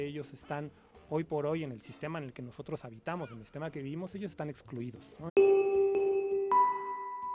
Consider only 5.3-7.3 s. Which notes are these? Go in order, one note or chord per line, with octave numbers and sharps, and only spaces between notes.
G4
G4
B5